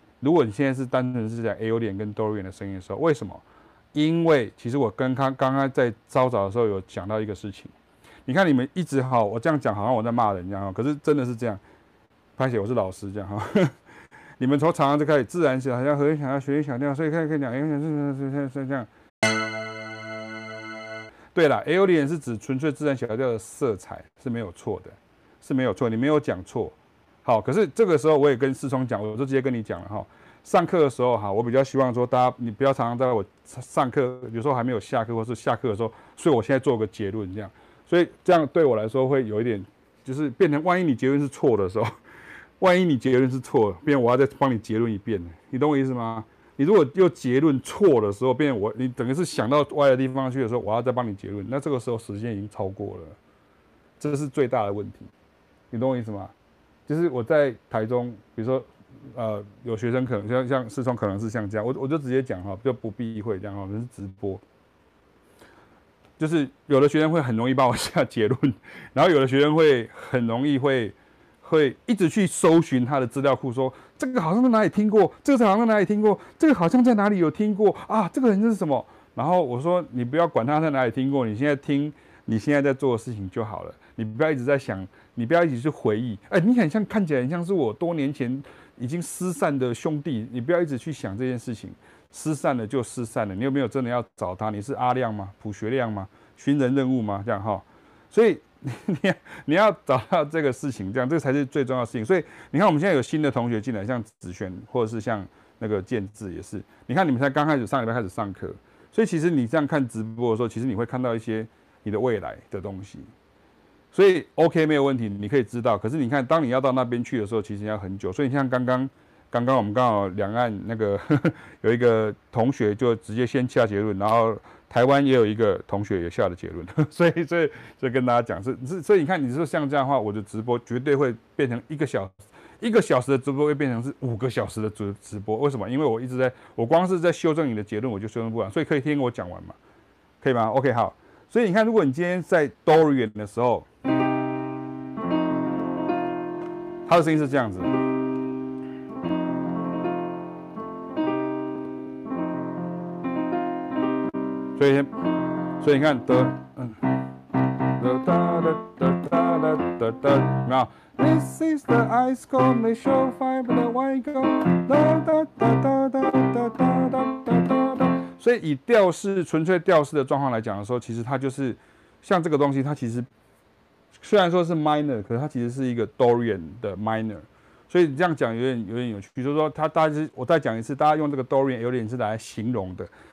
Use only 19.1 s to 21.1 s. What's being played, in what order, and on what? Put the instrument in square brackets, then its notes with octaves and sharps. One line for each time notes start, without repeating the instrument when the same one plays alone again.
[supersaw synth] A2 E5 F#6 C7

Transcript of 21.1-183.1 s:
对了，A O 点是指纯粹自然小调的色彩是没有错的，是没有错，你没有讲错。好，可是这个时候我也跟思聪讲，我就直接跟你讲了哈。上课的时候哈，我比较希望说大家你不要常常在我上课，有时候还没有下课或是下课的时候，所以我现在做个结论这样，所以这样对我来说会有一点，就是变成万一你结论是错的时候，万一你结论是错，变我要再帮你结论一遍，你懂我意思吗？你如果又结论错的时候，变我你等于是想到歪的地方去的时候，我要再帮你结论，那这个时候时间已经超过了，这是最大的问题，你懂我意思吗？就是我在台中，比如说。呃，有学生可能像像四川可能是像这样，我我就直接讲哈，就不避讳这样哈，我们是直播，就是有的学生会很容易帮我下结论，然后有的学生会很容易会会一直去搜寻他的资料库，说这个好像在哪里听过，这个好像在哪里听过，这个好像在哪里有听过啊，这个人是什么？然后我说你不要管他在哪里听过，你现在听你现在在做的事情就好了，你不要一直在想，你不要一直去回忆，哎，你很像看起来很像是我多年前。已经失散的兄弟，你不要一直去想这件事情，失散了就失散了。你有没有真的要找他？你是阿亮吗？普学亮吗？寻人任务吗？这样哈，所以 你你要找到这个事情，这样这才是最重要的事情。所以你看，我们现在有新的同学进来，像子轩，或者是像那个建志，也是。你看，你们才刚开始上礼拜开始上课，所以其实你这样看直播的时候，其实你会看到一些你的未来的东西。所以 OK 没有问题，你可以知道。可是你看，当你要到那边去的时候，其实要很久。所以你像刚刚，刚刚我们刚好两岸那个呵呵 有一个同学就直接先下结论，然后台湾也有一个同学也下了结论。所以，所以就跟大家讲是是，所以你看，你说像这样的话，我的直播绝对会变成一个小，一个小时的直播会变成是五个小时的直直播。为什么？因为我一直在，我光是在修正你的结论，我就修正不完。所以可以听我讲完嘛？可以吗？OK，好。所以你看，如果你今天在 Dorian 的时候，他的声音是这样子。所以，所以你看，得，嗯，哒哒 哒哒哒哒哒，有没有？This is the ice cold metal fiber that white gold，哒哒哒哒哒哒哒 哒哒哒。所以以调式纯粹调式的状况来讲的时候，其实它就是像这个东西，它其实 虽然说是 minor，可是它其实是一个 Dorian 的 minor。所以你这样讲有点有点有趣。比如说，它大家我再讲一次，大家用这个 Dorian 有点是来形容的，